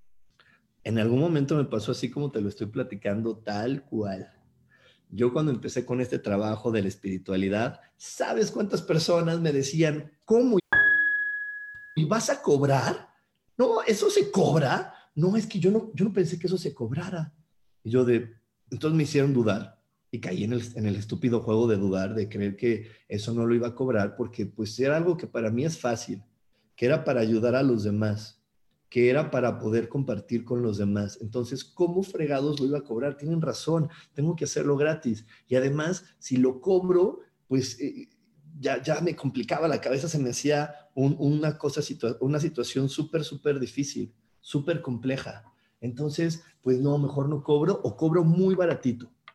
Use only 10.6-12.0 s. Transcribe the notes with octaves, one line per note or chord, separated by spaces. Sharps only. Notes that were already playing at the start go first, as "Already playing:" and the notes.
G#6